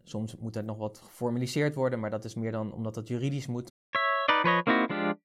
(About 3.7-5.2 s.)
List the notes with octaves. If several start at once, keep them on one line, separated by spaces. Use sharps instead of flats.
C#5 E5
D#4 B4 D5 D#5
F3 B4 C#5 D#5
A#3 C4 D#4 E4 F#4
F3 G#3 D4 F4 G4